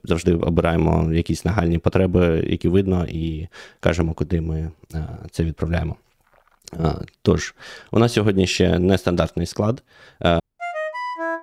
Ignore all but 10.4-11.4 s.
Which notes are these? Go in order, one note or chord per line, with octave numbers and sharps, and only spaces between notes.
F5
D#5
B5
E4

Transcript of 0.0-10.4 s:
завжди обираємо якісь нагальні потреби, які видно, і кажемо, куди ми е, це відправляємо. Тож, у нас сьогодні ще нестандартний склад.